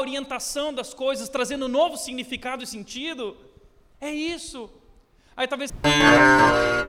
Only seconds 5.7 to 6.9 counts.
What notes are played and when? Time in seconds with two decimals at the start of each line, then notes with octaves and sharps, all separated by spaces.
5.84 D3
6.00 A2
6.07 A#2
6.16 C3
6.38 A2
6.47 A#2